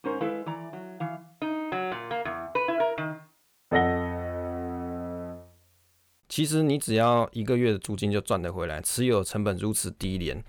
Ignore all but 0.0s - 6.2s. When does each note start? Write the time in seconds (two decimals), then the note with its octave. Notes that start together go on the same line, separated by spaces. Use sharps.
0.04 G#2 C#4 A#4 C5
0.21 G#3 E4 A4 B4 F5
0.46 E3 D5 A#5
0.73 F#3
1.00 E3 F5
1.42 D#4
1.72 F#3
1.92 A#2
2.11 A#3
2.25 E2
2.55 B4
2.68 E4
2.80 A#4
2.98 D#3
3.71 F2 A4 D#5 F#5 A#6 G7